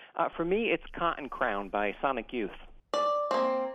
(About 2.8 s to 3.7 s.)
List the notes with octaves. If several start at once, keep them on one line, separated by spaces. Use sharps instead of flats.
D5
A#3 C4